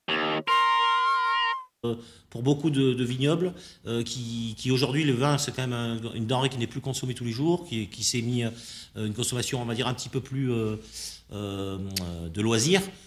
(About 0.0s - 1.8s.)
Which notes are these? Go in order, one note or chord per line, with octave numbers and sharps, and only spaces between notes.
D#2
A#4 C6